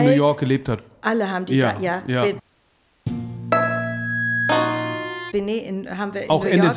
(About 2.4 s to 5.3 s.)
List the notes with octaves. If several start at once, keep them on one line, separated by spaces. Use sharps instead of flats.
A#2 F3 A#3
E5 G#6
D#4 F4 F#4